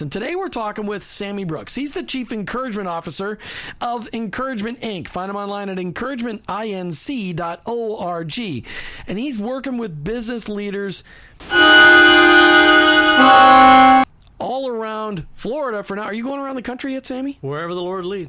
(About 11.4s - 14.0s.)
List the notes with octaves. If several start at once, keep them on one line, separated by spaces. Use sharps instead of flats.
D#4 F4 G#4 G5 F#6
C4 C5 C#5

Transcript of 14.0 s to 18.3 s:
all around Florida for now. Are you going around the country yet, Sammie? Wherever the Lord leads.